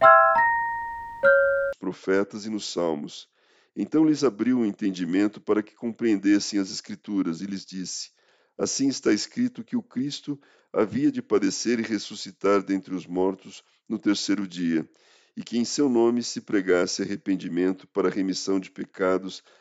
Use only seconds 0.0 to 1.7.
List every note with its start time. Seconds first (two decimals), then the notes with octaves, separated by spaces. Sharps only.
0.01 E5 G5 C6 E6 F6 G#6
0.35 A#5 A#6
1.23 C#5 F6 G6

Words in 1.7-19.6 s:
profetas e nos salmos. Então lhes abriu o entendimento para que compreendessem as Escrituras, e lhes disse: Assim está escrito que o Cristo havia de padecer e ressuscitar dentre os mortos no terceiro dia, e que em seu nome se pregasse arrependimento para remissão de pecados